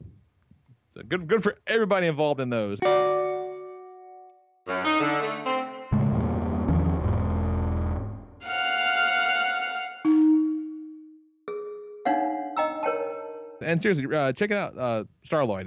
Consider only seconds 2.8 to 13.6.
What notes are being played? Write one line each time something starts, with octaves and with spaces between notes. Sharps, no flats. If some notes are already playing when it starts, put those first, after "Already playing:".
F#4 D5
F#2
D#4
D3
A3
C4
A2 C#3 G#3 A3
E2 G2 A#2
E2 D#3 F3 C#4
E1 G#2
F5 F#5 F6
D#4
G#4
D4 D#4 C#5 F5 F#5
D#5 G5 A#5 E6
A#4 C#5 G5 A5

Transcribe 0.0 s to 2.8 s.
So good, good for everybody involved in those.